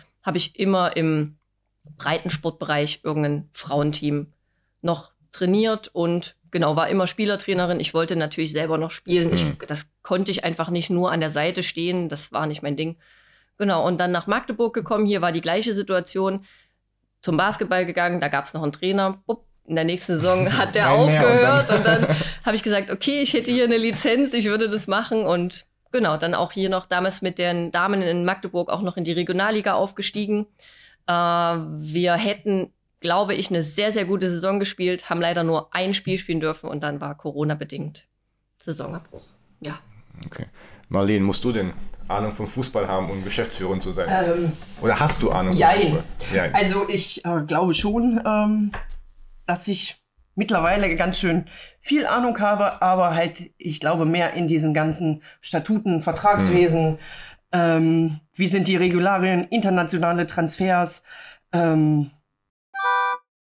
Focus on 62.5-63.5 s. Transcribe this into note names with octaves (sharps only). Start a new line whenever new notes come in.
B4 G5 D6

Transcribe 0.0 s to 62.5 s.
habe ich immer im Breitensportbereich irgendein Frauenteam noch trainiert und genau, war immer Spielertrainerin. Ich wollte natürlich selber noch spielen. Ich, hm. das konnte ich einfach nicht nur an der Seite stehen. Das war nicht mein Ding. Genau, und dann nach Magdeburg gekommen. Hier war die gleiche Situation. Zum Basketball gegangen, da gab es noch einen Trainer. Upp, in der nächsten Saison hat der aufgehört. Und dann, dann habe ich gesagt, okay, ich hätte hier eine Lizenz, ich würde das machen. Und genau, dann auch hier noch damals mit den Damen in Magdeburg auch noch in die Regionalliga aufgestiegen. Äh, wir hätten, glaube ich, eine sehr, sehr gute Saison gespielt, haben leider nur ein Spiel spielen dürfen und dann war Corona-bedingt Saisonabbruch. Ja. Okay. Marlene, musst du denn Ahnung vom Fußball haben, um Geschäftsführerin zu sein? Ähm, Oder hast du Ahnung jein. vom Fußball? Jein. Also ich äh, glaube schon, ähm, dass ich mittlerweile ganz schön viel Ahnung habe, aber halt, ich glaube, mehr in diesen ganzen Statuten, Vertragswesen, hm. ähm, wie sind die Regularien, internationale Transfers, ähm,